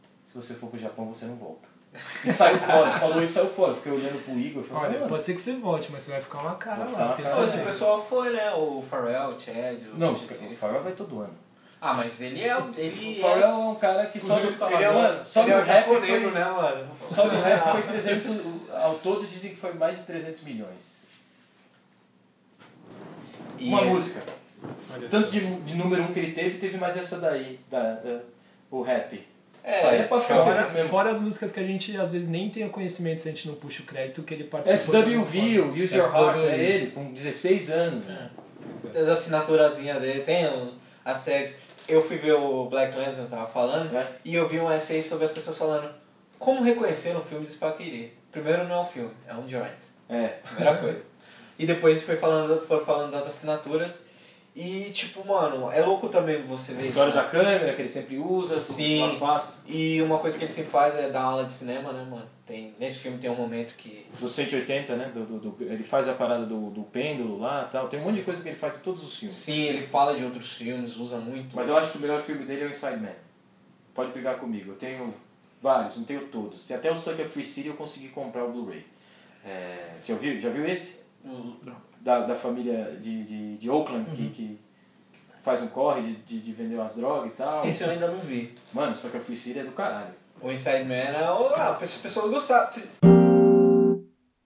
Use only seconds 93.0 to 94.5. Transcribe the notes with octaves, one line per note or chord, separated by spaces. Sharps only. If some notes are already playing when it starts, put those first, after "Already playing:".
F3 G3 A#3 C4 G4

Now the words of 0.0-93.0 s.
Se você for pro Japão, você não volta. E saiu fora, falou isso saiu fora. Fiquei olhando pro Igor e falei: Olha, "Mano, pode ser que você volte, mas você vai ficar uma cara lá. uma cara lá. o pessoal foi, né? O Pharrell, o Chad. O Não, o Pharrell vai todo ano. Ah, mas ele é. O Ele Pharrell é um cara que só do, ele Ele é um, mano, só ele do é um rap japonês, foi, né, mano? Só do rap foi 300. Ao todo dizem que foi mais de 300 milhões. E Uma é- música. Olha Tanto de, de número um que ele teve, teve mais essa daí, da, da- o rap. É, é pra ficar Fora, fora as músicas que a gente às vezes nem tem o conhecimento se a gente não puxa o crédito que ele participou. SWV, o Use Your Heart, é ele, com 16 anos. né? as assinaturazinhas dele, tem um, as tags. Eu fui ver o Black Landsman, tava falando, É. e eu vi um essay sobre as pessoas falando como reconhecer um filme de Lee. Primeiro não é um filme, é um joint. É. Primeira coisa. E depois foi falando, foi falando das assinaturas. E tipo, mano, é louco também você A ver isso. história né? da câmera que ele sempre usa, Sim. E uma coisa que ele sempre faz é dar aula de cinema, né, mano? Tem, nesse filme tem um momento que. Do 180, né? Do, do- do- ele faz a parada do, do pêndulo lá tal. Tem um monte de coisa que ele faz em todos os filmes. Sim, ele fala de outros filmes, usa muito. Mas eu acho que o melhor filme dele é o Inside Man. Pode brigar comigo. Eu tenho vários, não tenho todos. Se até o Sucker Free City eu consegui comprar o Blu-ray. É, já, viu, já viu esse? Hum, Da, da família de, de, de Oakland que, que faz um corre de, de, de vender umas drogas e tal. Esse eu ainda não vi. Mano, o Sucker Free City é do caralho. O Inside Man é. Ah, as pessoas gostaram.